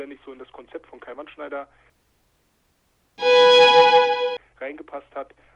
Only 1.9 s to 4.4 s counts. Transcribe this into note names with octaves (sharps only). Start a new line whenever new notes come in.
B4 G#5